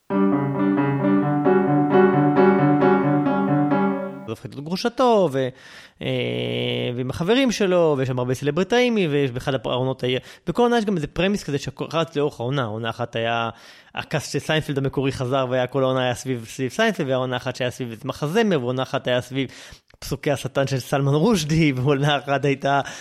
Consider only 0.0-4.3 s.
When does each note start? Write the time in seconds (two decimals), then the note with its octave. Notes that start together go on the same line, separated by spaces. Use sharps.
0.10 G3 D4
0.32 C#3
0.54 G3 D4
0.77 C#3
1.00 G3 D4
1.22 D3
1.45 G3 C#4 F#4
1.67 D3
1.90 G3 C#4 F#4
2.13 D3
2.36 G3 C#4 F#4
2.58 D3
2.80 G3 C#4 F#4
3.03 D3
3.26 G3 C#4
3.48 D3
3.71 G3 C#4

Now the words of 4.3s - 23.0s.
זה הופכת להיות גרושתו, ו, אה, ועם החברים שלו, ויש שם הרבה סלבריטאים, ויש באחד העונות, היה- בכל עונה יש גם איזה premise כזה שרץ לאורך העונה, עונה אחת היה, הקאסט של סיינפלד המקורי חזר, וכל העונה היה סביב, סביב סיינפלד, ועונה אחת שהיה סביב מחזמר, ועונה אחת היה סביב פסוקי השטן של סלמן רושדי, ועונה אחת הייתה